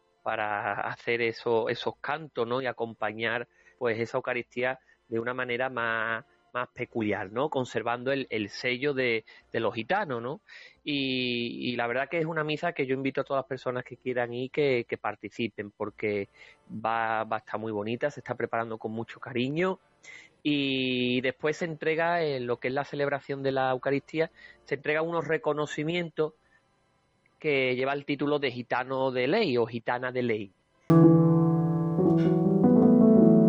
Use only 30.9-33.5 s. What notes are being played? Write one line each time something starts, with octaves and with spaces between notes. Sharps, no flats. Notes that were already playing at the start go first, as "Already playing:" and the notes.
Already playing: D3 E3
E3
F#3
E3
F#3
G3
B3
A3
B3
A3
F#3
E3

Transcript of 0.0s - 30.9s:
para hacer eso, esos cantos ¿no? y acompañar pues esa Eucaristía de una manera más, peculiar, ¿no? Conservando el, el sello de, de, los gitanos, ¿no? Y, y, la verdad que es una misa que yo invito a todas las personas que quieran ir que, que participen, porque va, va a estar muy bonita, se está preparando con mucho cariño. Y después se entrega, en lo que es la celebración de la Eucaristía, se entrega unos reconocimientos que lleva el título de gitano de ley o gitana de ley,